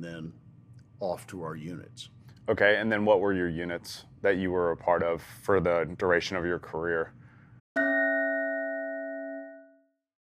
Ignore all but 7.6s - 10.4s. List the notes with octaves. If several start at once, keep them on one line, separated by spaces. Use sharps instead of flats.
C#4 E5 F#6 A#6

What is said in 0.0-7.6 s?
then off to our units. Okay, and then what were your units that you were a part of for the duration of your career?